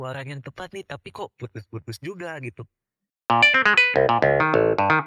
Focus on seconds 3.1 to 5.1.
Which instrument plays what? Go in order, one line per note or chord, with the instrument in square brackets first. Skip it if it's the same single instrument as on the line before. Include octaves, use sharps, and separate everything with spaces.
[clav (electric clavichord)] A#2
D5
C4
G#3
B4
C2
A#2
C#2
D#3
A1
G2
D#3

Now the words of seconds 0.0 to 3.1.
orang yang tepat nih tapi kok putus-putus juga gitu.